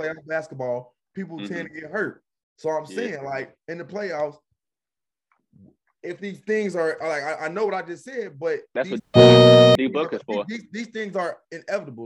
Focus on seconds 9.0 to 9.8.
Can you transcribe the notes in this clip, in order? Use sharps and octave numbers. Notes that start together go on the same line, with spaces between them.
B2 F#3 A#3 D#5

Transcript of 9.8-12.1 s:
D Book is for. These, these things are inevitable.